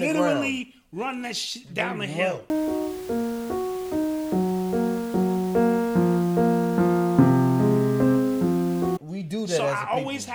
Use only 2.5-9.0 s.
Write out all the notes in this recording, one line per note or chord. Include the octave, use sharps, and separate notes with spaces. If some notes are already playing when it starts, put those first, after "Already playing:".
Already playing: D#4
F#4
A#3
F#4
D#4
F#3
A#3
F#3
A#3
F3
A#3
F3
C3
G#3
C4
F3
F#4